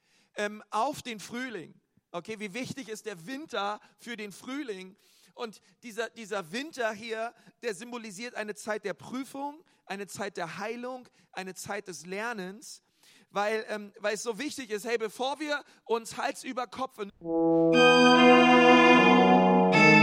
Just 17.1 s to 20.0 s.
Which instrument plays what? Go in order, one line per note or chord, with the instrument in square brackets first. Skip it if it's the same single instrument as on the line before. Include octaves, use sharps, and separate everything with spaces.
[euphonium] E3
[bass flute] B3 [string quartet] D#6 G6
[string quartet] F4
[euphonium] F#2
[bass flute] D#3 [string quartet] G#3 A4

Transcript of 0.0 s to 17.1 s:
ähm, auf den Frühling. Okay, wie wichtig ist der Winter für den Frühling? Und dieser, dieser Winter hier, der symbolisiert eine Zeit der Prüfung, eine Zeit der Heilung, eine Zeit des Lernens, weil, ähm, weil es so wichtig ist, hey, bevor wir uns Hals über Kopf in